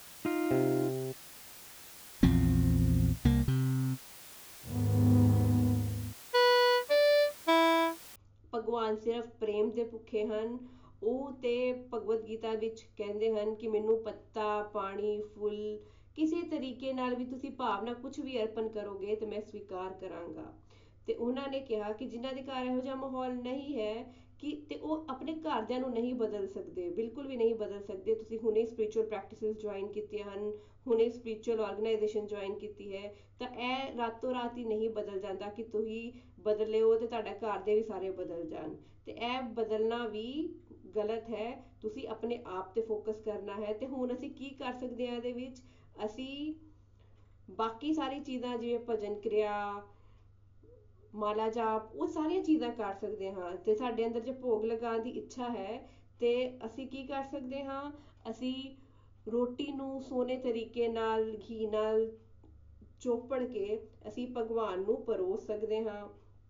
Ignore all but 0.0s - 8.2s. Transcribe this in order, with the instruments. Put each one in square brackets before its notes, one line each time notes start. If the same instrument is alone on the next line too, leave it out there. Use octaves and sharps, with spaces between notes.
[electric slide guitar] D#4 F4
[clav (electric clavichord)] C3
[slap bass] A#1 E2 F3 C4
C2 A#3
C3
[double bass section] D#2 G#2 B3
[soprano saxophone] B4
D5
E4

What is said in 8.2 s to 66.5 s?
ਭਗਵਾਨ ਸਿਰਫ ਪ੍ਰੇਮ ਦੇ ਭੁੱਖੇ ਹਨ। ਉਹ ਤੇ ਭਗਵਦ ਗੀਤਾ ਵਿੱਚ ਕਹਿੰਦੇ ਹਨ ਕਿ ਮੈਨੂੰ ਪੱਤਾ, ਪਾਣੀ, ਫੁੱਲ ਕਿਸੇ ਤਰੀਕੇ ਨਾਲ ਵੀ ਤੁਸੀਂ ਭਾਵਨਾ ਕੁਝ ਵੀ ਅਰਪਣ ਕਰੋਗੇ ਤੇ ਮੈਂ ਸਵੀਕਾਰ ਕਰਾਂਗਾ। ਤੇ ਉਹਨਾਂ ਨੇ ਕਿਹਾ ਕਿ ਜਿਨ੍ਹਾਂ ਦੇ ਘਰ ਇਹੋ ਜਿਹਾ ਮਾਹੌਲ ਨਹੀਂ ਹੈ ਕਿ ਤੇ ਉਹ ਆਪਣੇ ਘਰਦਿਆਂ ਨੂੰ ਨਹੀਂ ਬਦਲ ਸਕਦੇ, ਬਿਲਕੁਲ ਵੀ ਨਹੀਂ ਬਦਲ ਸਕਦੇ। ਤੁਸੀਂ ਹੁਣੇ ਸਪਿਰਚੁਅਲ ਪ੍ਰੈਕਟਿਸਿਸ ਜੁਆਇਨ ਕੀਤੀਆਂ ਹਨ, ਹੁਣੇ ਸਪਿਰਚੁਅਲ ਆਰਗੇਨਾਈਜੇਸ਼ਨ ਜੁਆਇਨ ਕੀਤੀ ਹੈ, ਤਾਂ ਇਹ ਰਾਤੋਂ ਰਾਤ ਹੀ ਨਹੀਂ ਬਦਲ ਜਾਂਦਾ ਕਿ ਤੁਸੀਂ ਬਦਲੇ ਹੋ ਤੇ ਤੁਹਾਡਾ ਘਰ ਦੇ ਵੀ ਸਾਰੇ ਬਦਲ ਜਾਣ। ਤੇ ਇਹ ਬਦਲਣਾ ਵੀ ਗਲਤ ਹੈ, ਤੁਸੀਂ ਆਪਣੇ ਆਪ ਤੇ ਫੋਕਸ ਕਰਨਾ ਹੈ। ਤੇ ਹੁਣ ਅਸੀਂ ਕੀ ਕਰ ਸਕਦੇ ਹਾਂ ਇਹਦੇ ਵਿੱਚ? ਅਸੀਂ ਬਾਕੀ ਸਾਰੀ ਚੀਜ਼ਾਂ ਜਿਵੇਂ ਭਜਨ ਕਿਰਿਆ ਮਾਲਾ ਜਾਪ ਉਹ ਸਾਰੀਆਂ ਚੀਜ਼ਾਂ ਕਰ ਸਕਦੇ ਹਾਂ। ਤੇ ਸਾਡੇ ਅੰਦਰ ਜੇ ਭੋਗ ਲਗਾਉਣ ਦੀ ਇੱਛਾ ਹੈ, ਤੇ ਅਸੀਂ ਕੀ ਕਰ ਸਕਦੇ ਹਾਂ? ਅਸੀਂ ਰੋਟੀ ਨੂੰ ਸੋਨੇ ਤਰੀਕੇ ਨਾਲ, ਘੀ ਨਾਲ ਚੋਪੜ ਕੇ ਅਸੀਂ ਭਗਵਾਨ ਨੂੰ ਪਰੋਸ ਸਕਦੇ ਹਾਂ।